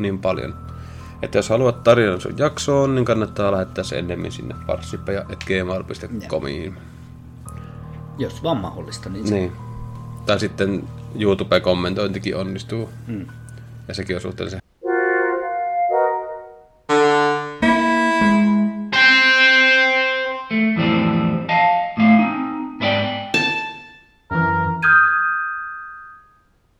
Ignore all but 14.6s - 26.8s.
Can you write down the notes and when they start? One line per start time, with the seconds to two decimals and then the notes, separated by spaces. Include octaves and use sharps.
14.83 F4 F#4 A#4 C5
15.41 F5
15.90 F#4 A#4 B4 D#5
16.89 D3
17.62 A#3 E4
18.21 G#3
18.93 C5 G5
20.51 A3
20.76 F2 A2 E3 G3 C4
21.49 D#5 F5 A5
21.97 A2 A3 F5
22.19 C4 D#4
22.80 G#2 B3 E4 F#4 D5 G5
23.34 A5
24.31 F#2 E3 A#4
24.82 D#6 F6 G6 G#6 D#7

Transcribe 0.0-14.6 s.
niin paljon. Että jos haluat tarinan sun jaksoon, niin kannattaa lähettää se ennemmin sinne farsipaja.gmail.comiin. Jos vaan mahdollista, niin, se... Niin. Tai sitten YouTube-kommentointikin onnistuu. Mm. Ja sekin on suhteellisen